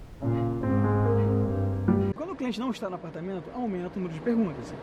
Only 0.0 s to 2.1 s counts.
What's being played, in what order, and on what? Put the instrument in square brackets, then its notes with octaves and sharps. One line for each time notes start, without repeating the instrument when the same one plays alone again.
[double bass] A#2 [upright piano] C#3
[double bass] G#2 [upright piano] C4
[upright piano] G#3
A#3
C4
[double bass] G2
[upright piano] G3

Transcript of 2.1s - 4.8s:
Quando o cliente não está no apartamento, aumenta o número de perguntas.